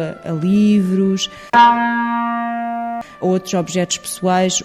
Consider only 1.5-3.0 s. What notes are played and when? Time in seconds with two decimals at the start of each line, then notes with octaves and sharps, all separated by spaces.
1.53 A#3